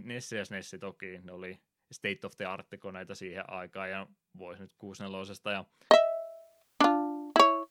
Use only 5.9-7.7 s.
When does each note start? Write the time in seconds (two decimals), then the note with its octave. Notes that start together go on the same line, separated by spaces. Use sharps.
5.91 D#5 E5
6.81 D4 F4
7.36 E4 C#5